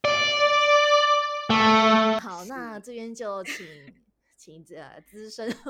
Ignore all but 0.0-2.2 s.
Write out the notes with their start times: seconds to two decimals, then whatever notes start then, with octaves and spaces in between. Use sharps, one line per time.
0.05 D5
1.50 A3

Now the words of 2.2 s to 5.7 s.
好，那这边就请。请呃资深